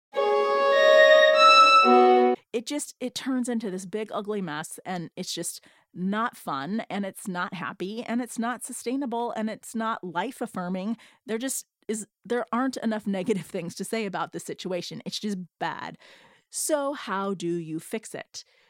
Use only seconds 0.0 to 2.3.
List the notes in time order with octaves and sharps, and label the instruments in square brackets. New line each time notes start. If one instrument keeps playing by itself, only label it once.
[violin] G#4 [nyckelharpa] C#5
[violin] D#5 A#6
E6
[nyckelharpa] B3 [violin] F#4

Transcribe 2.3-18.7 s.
it just, it turns into this big, ugly mess. And it's just not fun and it's not happy and it's not sustainable and it's not life affirming. They're just is there aren't enough negative things to say about the situation. It's just bad. So, how do you fix it?